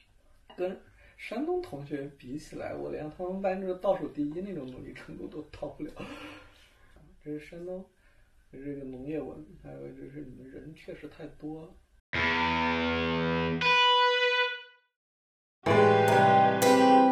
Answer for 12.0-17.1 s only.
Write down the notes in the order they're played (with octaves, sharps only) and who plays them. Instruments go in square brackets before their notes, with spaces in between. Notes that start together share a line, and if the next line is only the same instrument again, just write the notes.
[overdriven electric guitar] E2
B4
[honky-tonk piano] A2 G#3 [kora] E3 D5 [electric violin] G4 B4
[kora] C3 G3 [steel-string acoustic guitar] D#4
[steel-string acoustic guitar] C4 B4 [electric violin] G4